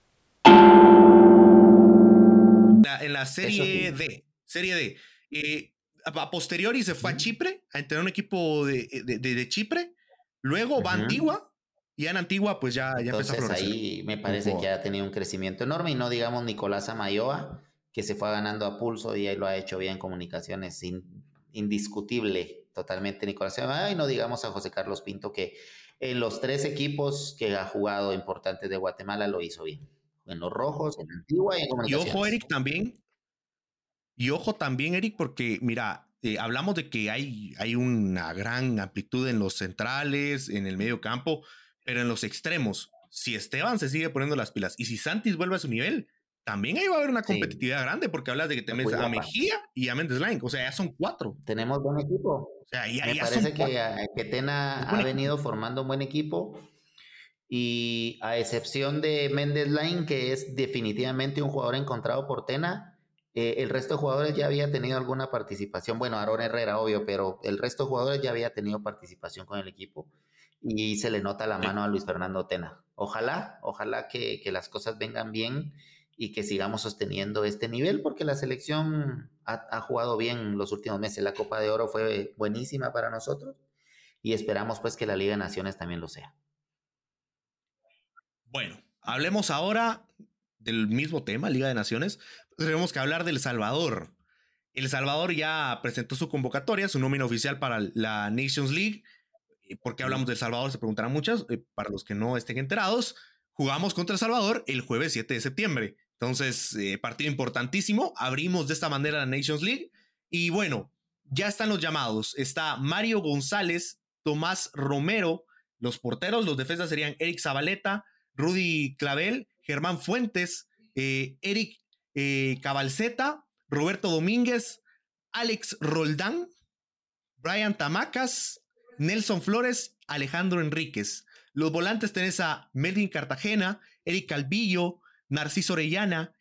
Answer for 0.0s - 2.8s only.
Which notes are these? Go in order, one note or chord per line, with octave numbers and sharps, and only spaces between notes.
A2 G3 G#3 C#4 F4 A5